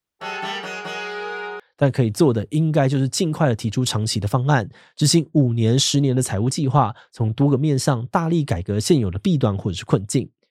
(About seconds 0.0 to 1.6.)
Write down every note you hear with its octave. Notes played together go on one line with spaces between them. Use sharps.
F#3 G#3 G4 A4
G3 A3
G#4 A#4
F#3 G#3
F#3 G#3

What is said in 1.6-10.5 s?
但可以做的应该就是尽快的提出长期的方案，执行五年、十年的财务计划，从多个面向大力改革现有的弊端或者是困境。